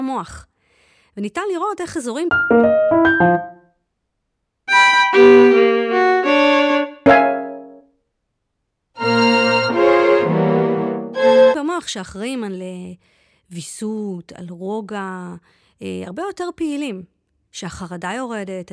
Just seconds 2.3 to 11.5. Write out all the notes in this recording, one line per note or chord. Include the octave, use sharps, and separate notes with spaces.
F6
A#3
D#5
E4
G6
F3
G5 B5
B3 G4
A#3
F#4
D4 C#5
C#4 A#4 C#5 E5 F5 G#5
A#2 A#3 C5 A#5 F6
F4 G#4 A#4 C5 C#5
E3 F#3 G3 A#3 B3
A#3 A4 C5 G#6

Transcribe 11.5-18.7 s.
במוח שאחראים על אה, ויסות, על רוגע, אה, הרבה יותר פעילים. שהחרדה יורדת,